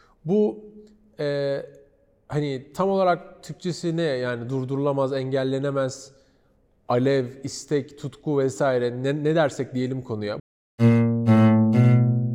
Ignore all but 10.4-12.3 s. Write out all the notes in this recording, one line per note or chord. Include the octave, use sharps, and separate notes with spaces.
A#2
A2
B2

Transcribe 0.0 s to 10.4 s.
Bu e, hani tam olarak Türkçesi ne yani durdurulamaz, engellenemez, alev, istek, tutku vesaire ne, ne dersek diyelim konuya.